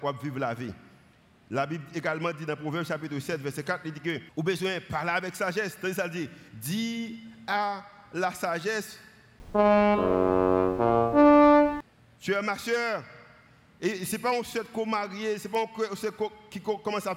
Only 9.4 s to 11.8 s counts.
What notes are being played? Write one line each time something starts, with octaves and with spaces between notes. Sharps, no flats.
G#3
F#2
A#2
D4